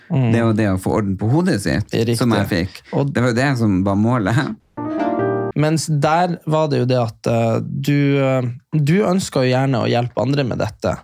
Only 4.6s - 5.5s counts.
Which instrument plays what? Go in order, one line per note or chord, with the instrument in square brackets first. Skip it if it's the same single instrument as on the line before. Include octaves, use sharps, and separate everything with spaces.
[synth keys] A#2 [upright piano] D4
[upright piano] D#4
E4
[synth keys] G3 A#3 D4
[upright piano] F4
[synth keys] A#2 [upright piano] G4